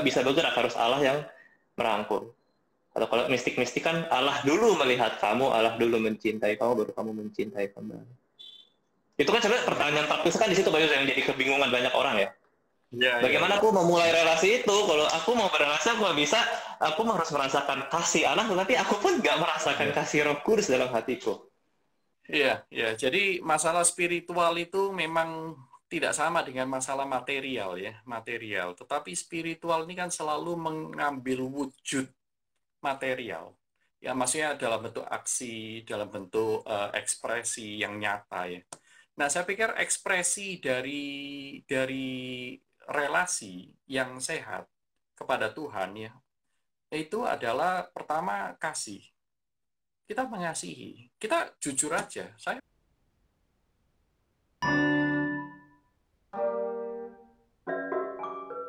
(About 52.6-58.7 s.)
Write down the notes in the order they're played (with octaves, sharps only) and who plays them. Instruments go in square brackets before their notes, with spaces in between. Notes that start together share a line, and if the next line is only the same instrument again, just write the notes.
[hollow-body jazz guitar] D2 F#3 C4 [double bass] D4 [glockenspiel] B5 A6
[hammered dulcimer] G3 A#3 G4
[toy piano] C#4 F#4 B4 D5 E5
F#4 G4 D#5 E5 E6
G#5 D6
B4